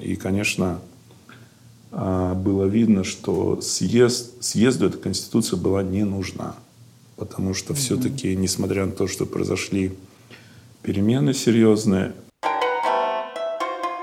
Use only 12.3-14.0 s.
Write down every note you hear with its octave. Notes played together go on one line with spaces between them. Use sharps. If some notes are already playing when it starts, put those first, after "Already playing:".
D3 F#3 A#4 G5
B4 F#5 A#5
G3 A3 B3 C4
E5
F4 F#4 C5
F4